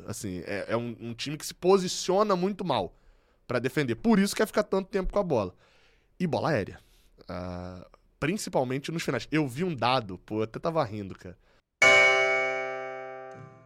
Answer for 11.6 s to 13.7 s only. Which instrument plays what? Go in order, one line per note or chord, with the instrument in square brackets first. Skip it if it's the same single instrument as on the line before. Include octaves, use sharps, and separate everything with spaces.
[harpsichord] C3 D5 [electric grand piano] C#7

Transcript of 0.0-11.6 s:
Assim, é, é um, um, time que se posiciona muito mal para defender. Por isso quer ficar tanto tempo com a bola. E bola aérea. Uh, principalmente nos finais. Eu vi um dado, pô, eu até tava rindo, cara.